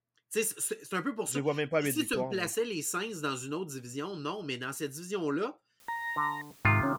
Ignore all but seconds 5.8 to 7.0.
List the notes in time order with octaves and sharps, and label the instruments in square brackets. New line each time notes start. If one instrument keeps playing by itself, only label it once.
[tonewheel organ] A#5
[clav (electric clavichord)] D3
[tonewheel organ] G#2 [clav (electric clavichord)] C3 D#3 F4
[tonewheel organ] C#4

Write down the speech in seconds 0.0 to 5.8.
Sais, c'est un peu pour Je ça. les vois même pas à 8 Si tu me plaçais les Saints dans une autre division, non, mais dans cette division-là,